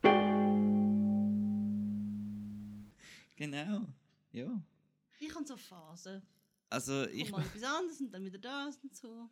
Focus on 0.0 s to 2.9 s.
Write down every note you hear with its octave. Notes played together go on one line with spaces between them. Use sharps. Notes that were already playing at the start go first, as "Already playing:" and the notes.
G#2 F#4 G#4 D5 G5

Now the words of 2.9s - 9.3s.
genau. Ja. Ich habe so Phasen. Also Ich mal etwas anderes und dann wieder das und so.